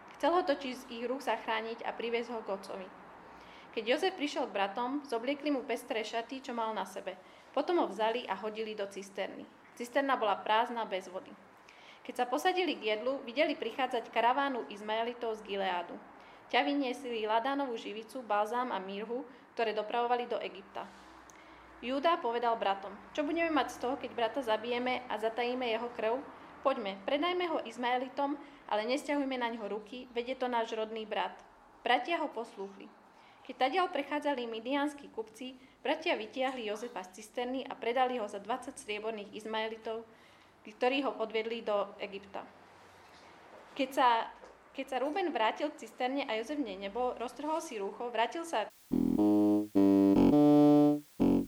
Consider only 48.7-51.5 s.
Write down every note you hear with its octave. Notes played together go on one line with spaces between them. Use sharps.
E1
G#2
G2
F#1
D3
F#1